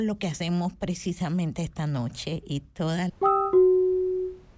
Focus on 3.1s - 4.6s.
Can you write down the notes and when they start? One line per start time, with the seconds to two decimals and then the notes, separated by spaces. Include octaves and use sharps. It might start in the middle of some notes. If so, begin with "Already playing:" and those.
3.21 G4 G5 D#6 E6
3.53 F#4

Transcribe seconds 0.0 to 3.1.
lo que hacemos precisamente esta noche y todas